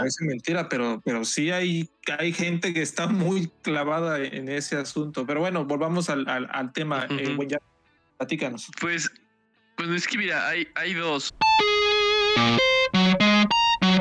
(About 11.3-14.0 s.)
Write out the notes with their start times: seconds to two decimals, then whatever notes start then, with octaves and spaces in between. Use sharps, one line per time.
11.42 A5
11.60 G#4
12.36 A#2
12.58 C5
12.94 F#3
13.20 G#3
13.51 A#5
13.82 F#3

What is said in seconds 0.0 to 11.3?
Parece mentira, pero, pero sí hay, hay gente que está muy clavada en ese asunto. Pero bueno, volvamos al, al, al tema. Uh -huh. eh, bueno, ya, platícanos. Pues, pues es que mira, hay, hay dos.